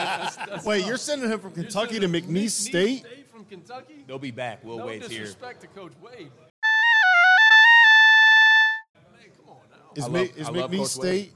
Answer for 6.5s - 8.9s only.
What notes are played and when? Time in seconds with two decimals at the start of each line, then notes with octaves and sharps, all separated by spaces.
6.64 A5
6.83 A#5
6.93 A5
7.03 F#5
7.14 F5
7.24 F#5
7.38 A5
7.50 A5
7.65 A#5
7.84 A5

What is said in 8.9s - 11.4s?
Man, come on now. Is, I Ma- love- is I love McNeese Coach State?